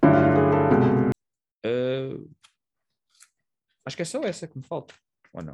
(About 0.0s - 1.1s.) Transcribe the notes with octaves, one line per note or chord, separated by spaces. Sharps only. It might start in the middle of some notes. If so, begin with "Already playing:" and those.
G2 D3 F#3 A3 E4
F4
F4
G#4
A4
C2 B2 G#3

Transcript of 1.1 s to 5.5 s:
Uh, acho que é só essa que me falta. Ou não?